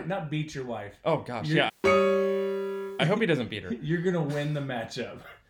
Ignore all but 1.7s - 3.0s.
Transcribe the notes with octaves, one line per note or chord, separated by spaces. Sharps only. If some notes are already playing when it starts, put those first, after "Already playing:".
G3 C#5 D#6 C#7